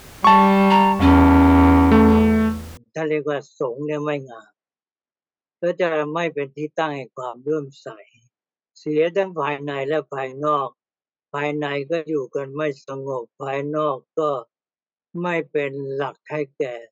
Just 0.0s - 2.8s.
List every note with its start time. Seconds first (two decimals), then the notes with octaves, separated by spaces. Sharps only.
0.24 G3 A5 C#6
0.70 A#5
1.01 E2 C#4
1.92 A3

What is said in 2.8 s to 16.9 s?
ถ้าเรียกว่าสงเนี่ยไม่งามก็จะไม่เป็นที่ตั้งแห่งความเลื่อมใสเสียทั้งภายในและภายนอกภายในก็อยู่กันไม่สงบภายนอกก็ไม่เป็นหลักให้แก่